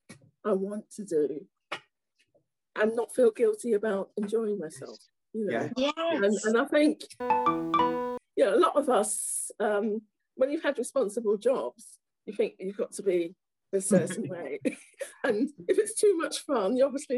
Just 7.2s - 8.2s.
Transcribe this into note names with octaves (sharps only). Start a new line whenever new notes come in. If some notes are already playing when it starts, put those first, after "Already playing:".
Already playing: B3
A5
E3 D6
D6
B3 B5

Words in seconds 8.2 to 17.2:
you know a lot of us um, when you've had responsible jobs, you think you've got to be a certain way, and if it's too much fun, you're obviously